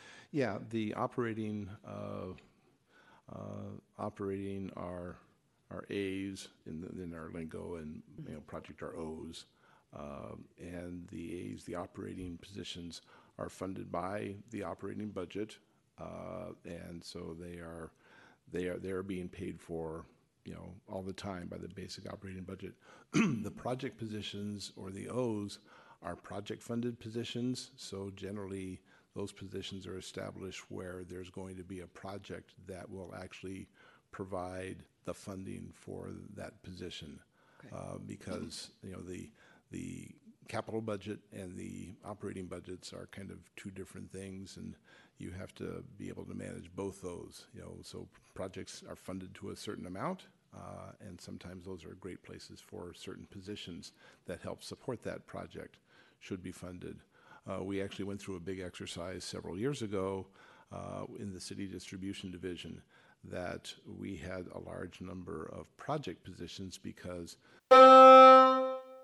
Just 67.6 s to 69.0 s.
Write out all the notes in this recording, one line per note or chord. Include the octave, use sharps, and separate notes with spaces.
C4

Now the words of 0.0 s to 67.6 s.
Yeah, the operating, uh, uh, operating our, our As in, in our lingo and, you know, project our Os. Um, And the As, the operating positions are funded by the operating budget. uh, And so they are, they are, they're being paid for, you know, all the time by the basic operating budget. The project positions or the Os are project-funded positions, so generally, those positions are established where there's going to be a project that will actually provide the funding for that position. Uh, Because, you know, the, the capital budget and the operating budgets are kind of two different things, and you have to be able to manage both those, you know, so projects are funded to a certain amount, uh, and sometimes those are great places for certain positions that help support that project should be funded. Uh, we actually went through a big exercise several years ago uh, in the city distribution division that we had a large number of project positions because